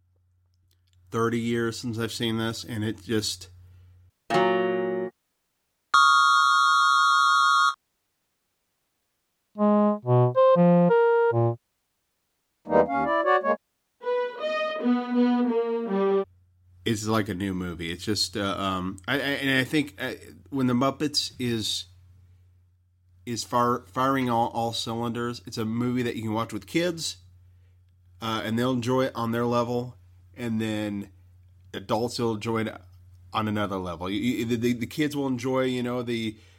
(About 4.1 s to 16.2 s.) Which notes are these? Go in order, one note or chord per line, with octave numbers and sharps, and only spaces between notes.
A#2 F#3
C#6 D#6 F6
G#3
B2
C5
F3
A#4
A#2
E2 E3 G3 G#3 A#3 D#4
D#2 C#4 F5
E4 D5
F#4 C#5 D5
G#3 A#3 C#5
B4
D#5
B3
B3
A#3
G3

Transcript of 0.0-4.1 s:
thirty years since I've seen this, and it just